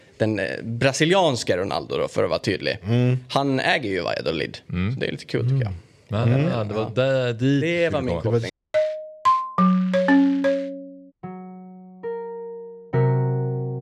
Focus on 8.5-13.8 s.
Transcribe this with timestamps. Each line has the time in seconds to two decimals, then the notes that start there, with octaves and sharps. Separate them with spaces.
8.74 D#5
9.25 C6
9.58 F#3
9.94 C#5
10.08 C#4
10.44 C#5
11.23 F#3
12.03 A#4
12.93 C3 F#3 F#4 A#4 F#6 B6